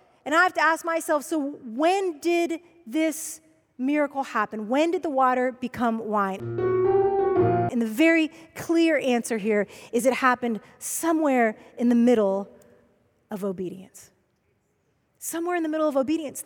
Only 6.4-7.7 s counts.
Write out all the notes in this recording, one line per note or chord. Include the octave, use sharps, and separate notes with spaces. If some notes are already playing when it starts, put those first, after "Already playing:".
Already playing: A#2
F#4
G4
G4
F#4
A#2 F3 F4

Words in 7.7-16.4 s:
And the very clear answer here is it happened somewhere in the middle of obedience. Somewhere in the middle of obedience.